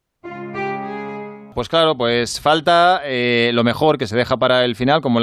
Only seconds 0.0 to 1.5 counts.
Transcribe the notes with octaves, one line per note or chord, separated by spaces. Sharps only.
C#3 G#3 F4
G4
G#4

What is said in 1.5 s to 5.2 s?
Pues claro, pues falta eh, lo mejor que se deja para el final, como en